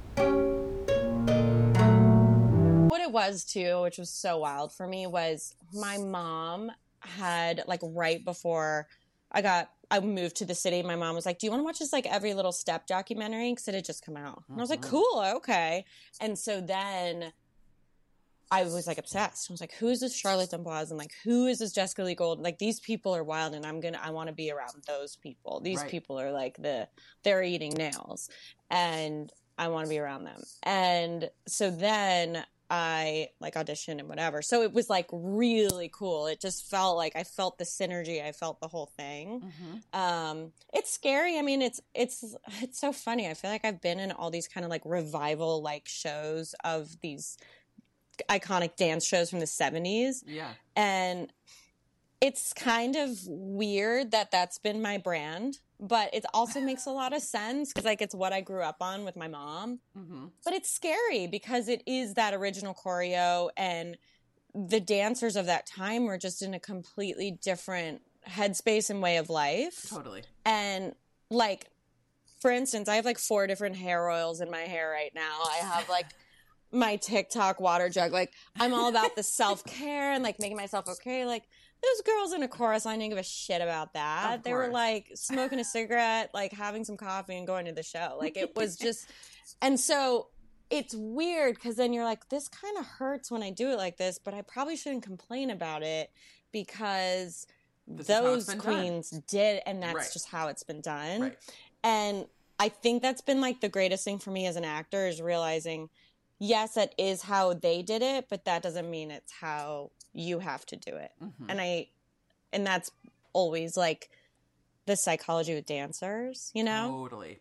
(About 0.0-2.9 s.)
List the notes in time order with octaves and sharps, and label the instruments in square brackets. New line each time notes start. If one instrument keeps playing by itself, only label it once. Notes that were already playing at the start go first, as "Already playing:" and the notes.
[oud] C#4 G4
[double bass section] A#2 [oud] C#5
[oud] D3 D#5
F#3 A3
[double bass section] G2 E3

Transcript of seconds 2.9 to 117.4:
what it was too, which was so wild for me was my mom had like right before I got I moved to the city. My mom was like, "Do you want to watch this like every little step documentary?" Because it had just come out, and I was like, Mm-hmm. "Cool, okay." And so then I was like obsessed. I was like, "Who is this Charlotte D'Amboise?" And like, "Who is this Jessica Lee Goldyn?" Like these people are wild, and I'm gonna I want to be around those people. These Right. people are like the they're eating nails, and I want to be around them. And so then I like auditioned and whatever. So it was like really cool. It just felt like I felt the synergy. I felt the whole thing. Um, it's scary. I mean, it's it's it's so funny. I feel like I've been in all these kind of like revival like shows of these iconic dance shows from the 70s Yeah. and it's kind of weird that that's been my brand but it also makes a lot of sense because like it's what i grew up on with my mom. Mm-hmm. But it's scary because it is that original choreo and the dancers of that time were just in a completely different headspace and way of life. Totally. and like for instance i have like four different hair oils in my hair right now. I have like my tiktok water jug. Like i'm all about the self-care and like making myself okay. Like those girls in a chorus line didn't give a shit about that they were like smoking a cigarette like having some coffee and going to the show like it was just and so it's weird because then you're like this kind of hurts when i do it like this but i probably shouldn't complain about it because This is how it's those been done. queens did and that's Right. just how it's been done Right. and i think that's been like the greatest thing for me as an actor is realizing yes that is how they did it but that doesn't mean it's how you have to do it. Mm-hmm. and i and that's always like the psychology with dancers you know? Totally.